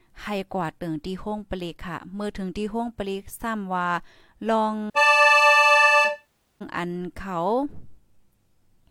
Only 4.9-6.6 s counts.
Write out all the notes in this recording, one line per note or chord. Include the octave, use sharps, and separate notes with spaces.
D5 A5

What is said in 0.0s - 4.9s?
ให้กว่าเติงที่ห้องปลีกค่ะ เมื่อถึงที่ห้องปลีกซ้ำว่าลอง